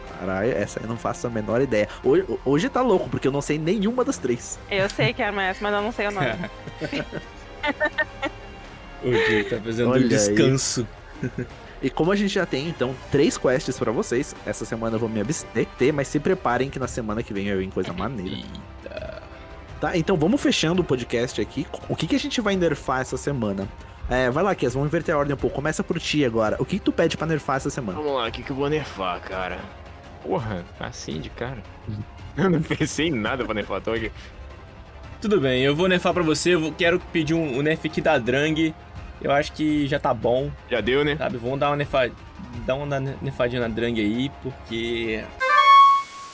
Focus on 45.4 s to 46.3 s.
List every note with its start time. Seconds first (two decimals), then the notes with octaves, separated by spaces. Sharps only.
45.41 C5
45.49 D5
45.57 C#6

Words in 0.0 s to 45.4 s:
Caralho, essa eu não faço a menor ideia. Hoje, hoje tá louco, porque eu não sei nenhuma das três. Eu sei que arma é essa, mas eu não sei o nome. O Diego tá fazendo Olha um aí. descanso. E como a gente já tem, então, três quests pra vocês, essa semana eu vou me abster, mas se preparem que na semana que vem vai vir coisa maneira. Eita. Tá, então vamos fechando o podcast aqui. O que, que a gente vai nerfar essa semana? É, vai lá, Kias, vamos inverter a ordem um pouco. Começa por ti agora. O que, que tu pede pra nerfar essa semana? Vamos lá, o que, que eu vou nerfar, cara? Porra, assim de cara. Eu não pensei em nada pra nerfar, tô aqui. Tudo bem, eu vou nerfar pra você. Eu quero pedir um, um nerf aqui da Drang. Eu acho que já tá bom, Já deu, né? sabe? Vamos dar uma, nerfa... dar uma nerfadinha na Drang aí, porque